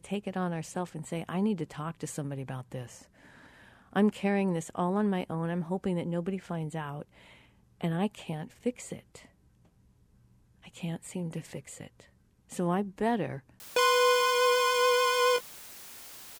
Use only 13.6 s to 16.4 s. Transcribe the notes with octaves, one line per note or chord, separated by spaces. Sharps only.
B4 C6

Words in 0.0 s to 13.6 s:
take it on ourselves and say, I need to talk to somebody about this, I'm carrying this all on my own. I'm hoping that nobody finds out, and I can't fix it. I can't seem to fix it. So I better